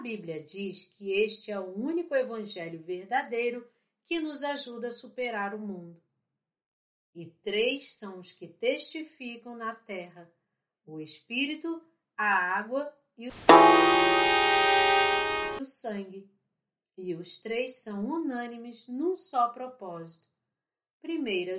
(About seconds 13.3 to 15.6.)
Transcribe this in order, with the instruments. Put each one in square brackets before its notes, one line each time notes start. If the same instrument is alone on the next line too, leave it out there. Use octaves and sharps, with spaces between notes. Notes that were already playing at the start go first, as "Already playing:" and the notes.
[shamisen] E3 [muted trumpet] D#4 [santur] F4 G#4 C#5 [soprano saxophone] G4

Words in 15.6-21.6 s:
o sangue. E os três são unânimes num só propósito. 1